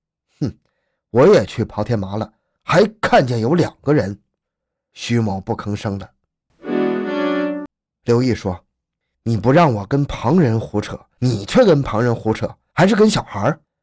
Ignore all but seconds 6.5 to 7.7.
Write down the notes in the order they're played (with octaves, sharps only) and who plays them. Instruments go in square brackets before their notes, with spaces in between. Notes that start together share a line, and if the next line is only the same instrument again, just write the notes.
[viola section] E3 G#3 B3 D4 F#4
F#3 C#4 D4